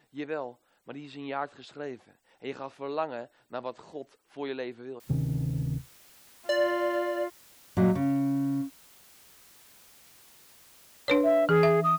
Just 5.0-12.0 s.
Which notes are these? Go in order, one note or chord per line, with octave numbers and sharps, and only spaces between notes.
D1 C3 D#3 C#4
F4 D5
A#2 F#3 G#3
C#3
D4 B4 C#5
E5
E3 G#4
E5
D#6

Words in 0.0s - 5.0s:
Jawel, maar die is in je hart geschreven. En je gaat verlangen naar wat God voor je leven wil.